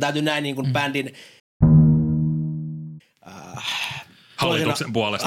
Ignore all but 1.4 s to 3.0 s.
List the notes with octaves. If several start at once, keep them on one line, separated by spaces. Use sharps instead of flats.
D#3 A#3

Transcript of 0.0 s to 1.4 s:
Täytyy näin niin kuin bändin